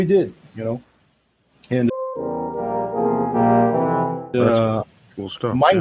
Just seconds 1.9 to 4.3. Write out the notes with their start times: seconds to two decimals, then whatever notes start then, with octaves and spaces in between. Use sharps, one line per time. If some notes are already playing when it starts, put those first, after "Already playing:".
Already playing: C5
2.15 E2 C#3 G3 A#4
2.54 A#1 A#2 G3 A#3 A#4
2.93 E2 C3 F3 A#3 G#4
3.32 A#1 A#2 G3 A#3 G4
3.71 F2 C3 E3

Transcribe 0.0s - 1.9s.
did you know? And